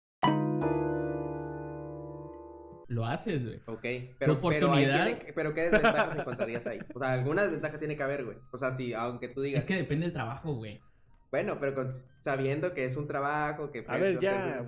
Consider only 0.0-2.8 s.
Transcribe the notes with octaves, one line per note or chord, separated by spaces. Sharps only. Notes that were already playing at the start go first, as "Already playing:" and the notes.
D3 G#3 D#4 F4 B4 B5
D2 D4 E4 G#4 A#4 B4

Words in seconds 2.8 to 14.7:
lo haces, güey. Ok, pero, oportunidad- Pero, tiene- pero ¿qué desventajas encontrarías ahí? O sea, alguna desventaja tiene que haber, güey. O sea, sí, aunque tú digas, Es que depende del trabajo, güey. Bueno, pero con- sabiendo que es un trabajo, que A puedes ver, hacer ya, desde